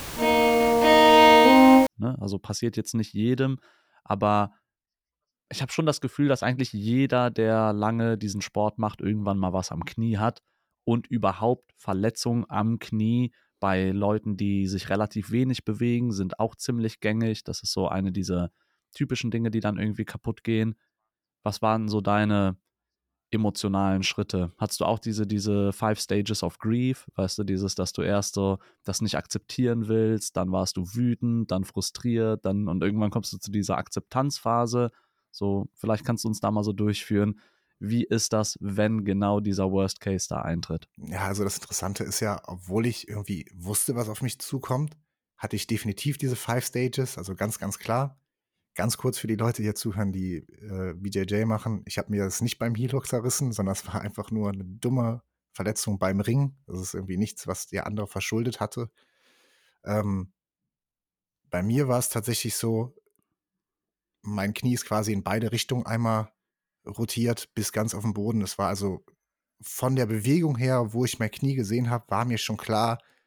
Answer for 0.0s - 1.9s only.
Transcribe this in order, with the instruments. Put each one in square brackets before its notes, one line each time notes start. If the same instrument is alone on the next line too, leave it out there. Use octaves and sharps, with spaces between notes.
[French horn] A#3 [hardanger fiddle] D#4
[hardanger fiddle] D#4
[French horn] C4